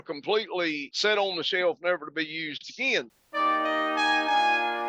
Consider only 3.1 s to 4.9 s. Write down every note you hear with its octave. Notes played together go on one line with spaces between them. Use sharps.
A#3 D#4 G4 D5
D#5
G#5
A#3 D4 F4 G#5